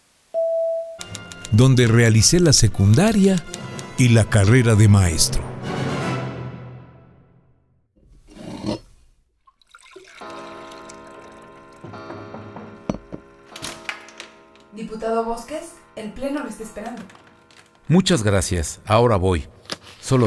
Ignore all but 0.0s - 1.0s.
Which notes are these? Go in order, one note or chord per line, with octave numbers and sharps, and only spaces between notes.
E5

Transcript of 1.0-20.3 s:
donde realicé la secundaria y la carrera de maestro. Diputado Bosques, el pleno lo está esperando. Muchas gracias. Ahora voy. Solo